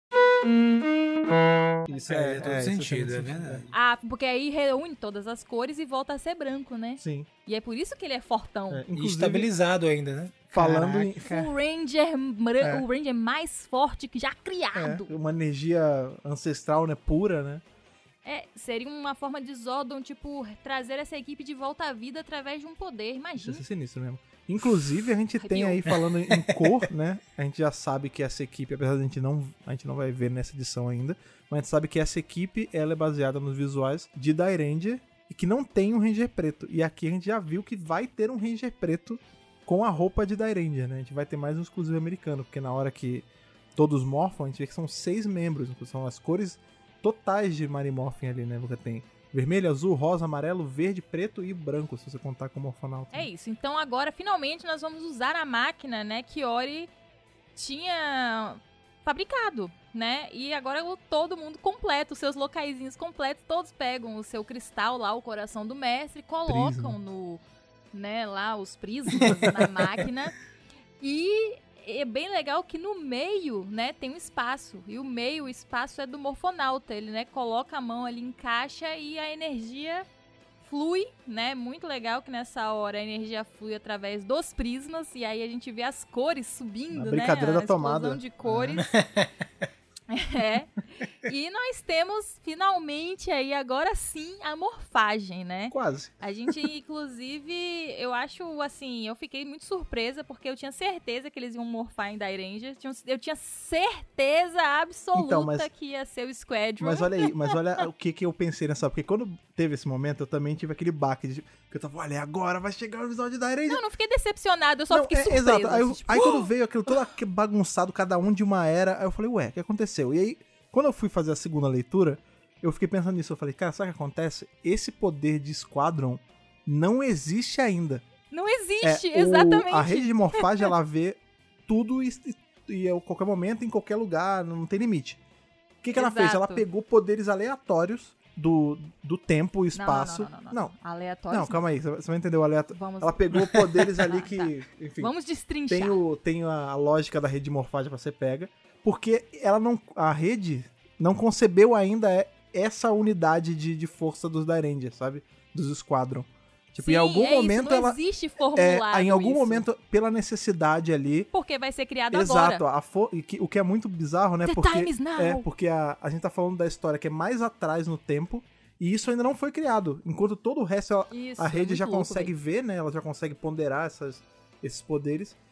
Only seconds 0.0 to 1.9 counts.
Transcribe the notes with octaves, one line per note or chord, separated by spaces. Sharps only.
B4
A#3
D#4
E3